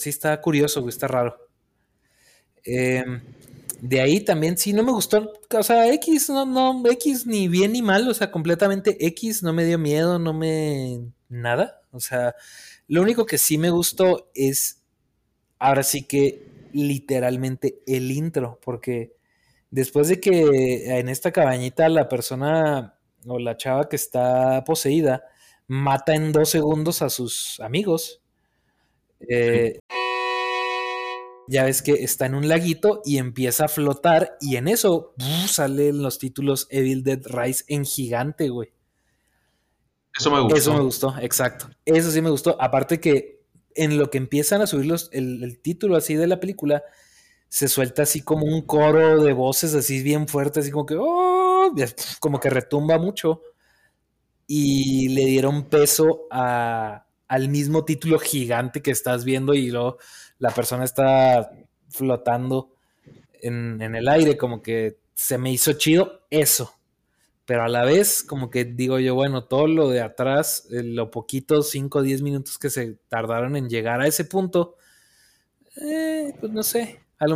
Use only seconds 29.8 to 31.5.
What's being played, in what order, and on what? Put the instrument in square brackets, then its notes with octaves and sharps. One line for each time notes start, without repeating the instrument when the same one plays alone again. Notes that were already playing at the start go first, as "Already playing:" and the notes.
[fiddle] F#4 B4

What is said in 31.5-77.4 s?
ya ves que está en un laguito y empieza a flotar y en eso salen los títulos Evil Dead Rise en gigante, güey. Eso me gustó. Eso me gustó, exacto. Eso sí me gustó. Aparte que en lo que empiezan a subir los, el, título así de la película, se suelta así como un coro de voces así bien fuerte, así como que, oh", como que retumba mucho. Y le dieron peso a, al mismo título gigante que estás viendo y luego la persona está flotando en, el aire, como que se me hizo chido eso. Pero a la vez, como que digo yo, bueno, todo lo de atrás, eh, lo poquito, 5 o 10 minutos que se tardaron en llegar a ese punto, eh, pues no sé. A lo